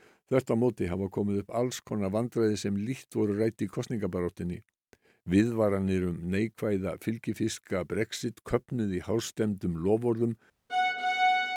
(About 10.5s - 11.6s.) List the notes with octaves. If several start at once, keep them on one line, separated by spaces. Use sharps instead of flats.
F#5
F#5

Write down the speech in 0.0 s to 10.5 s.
Þetta móti hafa komið upp alls konar vandræði sem líkt voru rætt í kostningabaráttinni. Viðvaranir um neikvæða fylgifiska Brexit köpnuð í hástemdum lovorðum